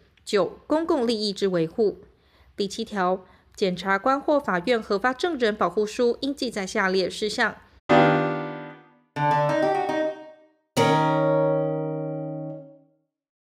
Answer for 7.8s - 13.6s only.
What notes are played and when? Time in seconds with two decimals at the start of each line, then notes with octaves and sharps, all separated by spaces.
7.89 D#3 B3 D4 F4 G4
9.16 D3
9.31 D3
9.49 D#4
9.62 G4
9.75 F#4
9.89 D#4
10.77 D#3 C#4 A#4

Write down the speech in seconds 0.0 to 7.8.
九、公共利益之维护。第七条，检察官或法院核发证人保护书，应记载下列事项：